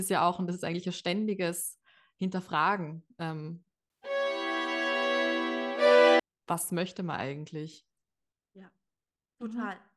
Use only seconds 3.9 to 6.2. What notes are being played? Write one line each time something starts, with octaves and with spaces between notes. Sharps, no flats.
B3 E4 G4 C#5
B3 E4 G4 B4 D5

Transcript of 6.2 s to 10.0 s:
was möchte man eigentlich? Total,